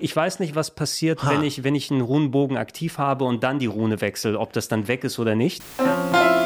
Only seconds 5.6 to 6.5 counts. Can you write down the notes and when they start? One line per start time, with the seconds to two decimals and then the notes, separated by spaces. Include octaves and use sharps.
5.79 C4
5.85 F3 C#4
6.12 F3 F4
6.20 E4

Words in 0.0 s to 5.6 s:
Ich weiß nicht, was passiert, wenn ich, wenn ich einen Runenbogen aktiv habe und dann die Rune wechsle, ob das dann weg ist oder nicht.